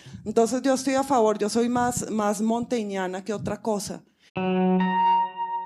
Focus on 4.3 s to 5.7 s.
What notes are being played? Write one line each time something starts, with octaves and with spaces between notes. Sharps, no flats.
F#3
A#5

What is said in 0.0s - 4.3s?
Entonces yo estoy a favor, yo soy más, más monteñana que otra cosa.